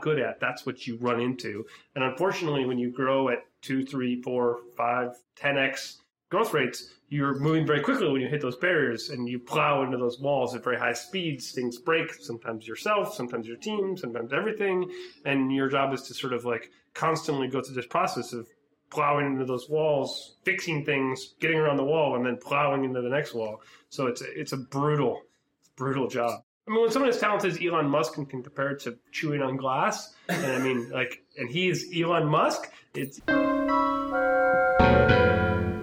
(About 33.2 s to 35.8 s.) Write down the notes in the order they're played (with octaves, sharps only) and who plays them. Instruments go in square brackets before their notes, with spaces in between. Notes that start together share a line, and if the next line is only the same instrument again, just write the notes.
[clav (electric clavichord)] C#4 D#4 [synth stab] C5
[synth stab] B5 [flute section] C#6 E6
[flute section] C5 F#5 F6
[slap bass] D#2 B2 [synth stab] F#3 B3 F#4 [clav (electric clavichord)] A3
[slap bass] F2 G#2 [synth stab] B4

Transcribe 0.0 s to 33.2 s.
good at that's what you run into and unfortunately when you grow at two three four five 10x growth rates you're moving very quickly when you hit those barriers and you plow into those walls at very high speeds things break sometimes yourself sometimes your team sometimes everything and your job is to sort of like constantly go through this process of plowing into those walls, fixing things, getting around the wall, and then plowing into the next wall. So it's a, it's a brutal, brutal job. I mean, when someone as talented as Elon Musk and can compare it to chewing on glass, and I mean, like, and he's Elon Musk, it's